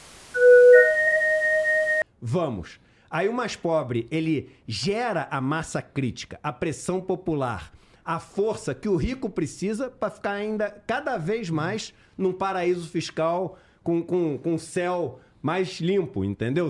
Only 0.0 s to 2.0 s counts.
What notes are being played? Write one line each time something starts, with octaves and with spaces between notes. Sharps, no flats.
B4
D#5
D#5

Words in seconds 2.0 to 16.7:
vamos. Aí o mais pobre, ele gera a massa crítica, a pressão popular a força que o rico precisa para ficar ainda cada vez mais num paraíso fiscal com, com, com céu mais limpo, entendeu?